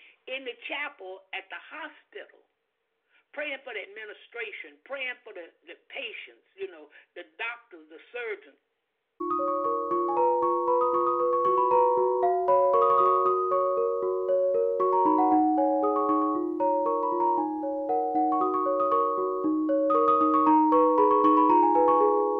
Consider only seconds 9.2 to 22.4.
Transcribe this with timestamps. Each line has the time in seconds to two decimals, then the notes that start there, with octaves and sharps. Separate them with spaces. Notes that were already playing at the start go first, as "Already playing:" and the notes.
Already playing: D#4 F4 C#6
9.31 D#6
9.39 C#5
9.48 C#6
9.64 A#4 C#6
9.91 F4 C#6
10.08 G#5
10.17 B4 A#5
10.42 F4 C#6
10.67 B4 B5
10.81 D#6
10.93 F4 C#6
11.07 D#6
11.19 B4 C#6
11.33 C#6
11.45 F#4 C#6
11.58 B5
11.71 B4 A#5
11.97 F#4
12.22 F#4 F5
12.48 C#5 B5
12.73 A#4 C#6
12.82 D#6
12.90 C#6
12.98 F#4 D#6
13.06 C#6
13.25 F#4 D#6
13.51 C#5 C#6
13.77 A#4
14.03 F#4
14.29 C#5
14.54 A#4
14.80 F#4 C#6
14.93 A#5
15.05 D#4 B5
15.18 F#5
15.31 D#4 F#5
15.58 C#5 G#5
15.83 G#4 D#6
15.96 C#6
16.09 D#4 C#6
16.22 C#6
16.35 F4
16.60 C#5 A#5
16.86 A#4 C#6
17.03 B5
17.12 F4
17.20 A#5
17.38 D#4 G#5
17.63 C#5
17.89 A#4 F#5
18.15 D#4 F#5
18.32 C#6
18.41 F#4 D#6
18.54 C#6
18.66 C#5
18.80 D#6
18.92 A#4 C#6
19.18 F#4
19.44 D#4
19.69 C#5
19.90 D#6
19.94 A#4 C#6
20.08 D#6
20.21 D#4 D#6
20.34 C#6
20.46 D#4 A#5
20.72 B4 C#6
20.98 G#4 B5
21.11 C#6
21.24 D#4 C#6
21.37 B5
21.49 F4 A#5
21.63 G#5
21.75 B4 G#5
21.88 C#6
22.01 G#4